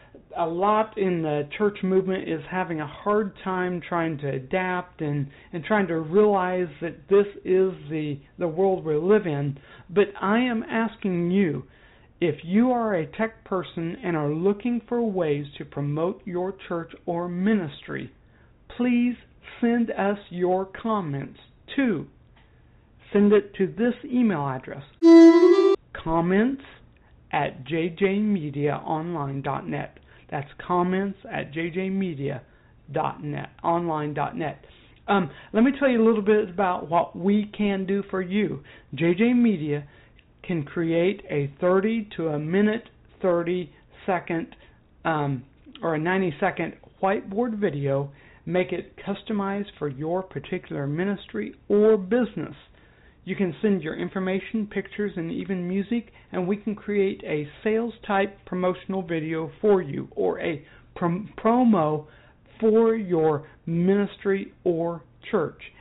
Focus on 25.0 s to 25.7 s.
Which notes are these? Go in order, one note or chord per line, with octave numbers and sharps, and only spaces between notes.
E4
F4
F#4
G4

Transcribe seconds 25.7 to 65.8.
comments at jjmediaonline.net. That's comments at jjmedia.net, online.net. Um, let me tell you a little bit about what we can do for you. JJ Media can create a 30 to a minute 30 second um, or a 90 second whiteboard video, make it customized for your particular ministry or business. You can send your information, pictures, and even music, and we can create a sales type promotional video for you or a prom- promo for your ministry or church.